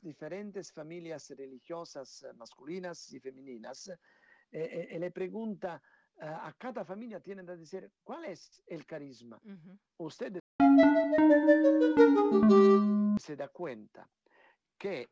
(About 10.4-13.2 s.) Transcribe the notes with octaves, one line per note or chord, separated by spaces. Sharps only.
C#4 F5
E5
D4
E5
D#5
D#4
D4 D5
D#4 D5
C#5
B4
D4 A#4
C#4
D4 G#4
A3 G4
A3
G#3 G4